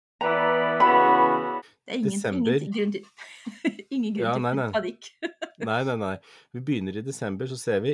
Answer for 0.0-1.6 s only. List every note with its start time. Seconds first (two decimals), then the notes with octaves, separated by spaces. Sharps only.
0.21 E3 B3 E4 B4 D5 A#5
0.80 C#3 E3 B3 F#4 B5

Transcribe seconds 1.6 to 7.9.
Det er ingen, Desember. ingen grunn til, ingen grunn Ja, nei, nei. panikk. Nei, nei, nei. Vi begynner i desember, så ser vi.